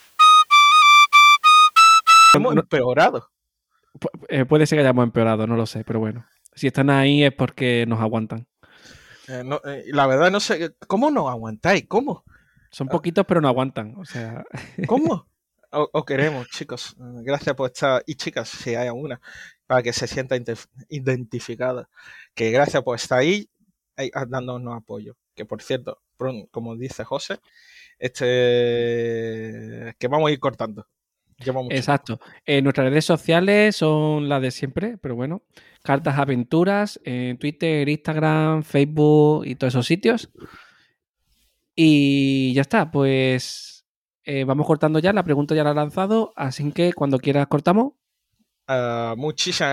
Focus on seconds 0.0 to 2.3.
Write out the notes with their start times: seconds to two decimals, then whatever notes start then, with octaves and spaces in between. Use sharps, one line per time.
0.19 D#6
0.51 D6
0.72 D#6
0.82 D6
1.13 D6
1.44 D#6
1.76 E6
2.07 E6